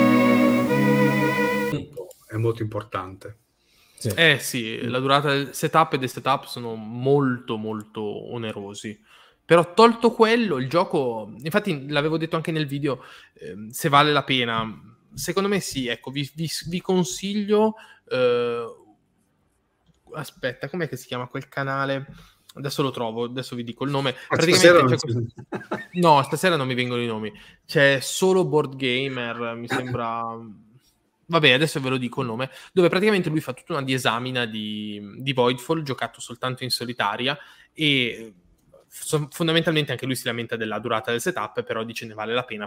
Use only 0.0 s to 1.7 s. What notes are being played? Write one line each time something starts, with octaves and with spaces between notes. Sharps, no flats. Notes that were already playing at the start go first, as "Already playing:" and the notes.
Already playing: B2 G#3 B3 D#4 C#5
C#3 G#3 D#4 B4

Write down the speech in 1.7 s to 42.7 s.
un po', è molto importante. Sì. eh sì la durata del setup e del setup sono molto molto onerosi però tolto quello il gioco infatti l'avevo detto anche nel video ehm, se vale la pena secondo me sì ecco vi, vi- vi consiglio eh, aspetta com'è che si chiama quel canale adesso lo trovo adesso vi dico il nome Ma praticamente stasera No, stasera non mi vengono i nomi. C'è solo Board Gamer, mi sembra. Vabbè, adesso ve lo dico il nome. Dove praticamente lui fa tutta una disamina di, di Voidfall, giocato soltanto in solitaria. E fondamentalmente anche lui si lamenta della durata del setup, però dice ne vale la pena